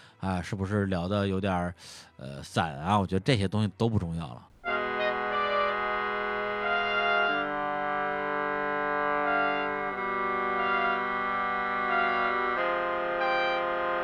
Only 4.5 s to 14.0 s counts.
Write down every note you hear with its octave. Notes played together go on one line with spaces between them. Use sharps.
B2 G#3 F5
D#5
D5
F5
D3 G3
F5
B2 G3
F5
F5
C3 F3 G#3
G5